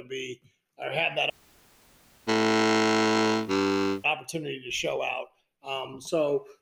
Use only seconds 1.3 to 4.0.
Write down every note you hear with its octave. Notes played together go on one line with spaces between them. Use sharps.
A2
G2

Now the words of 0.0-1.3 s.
to be or have that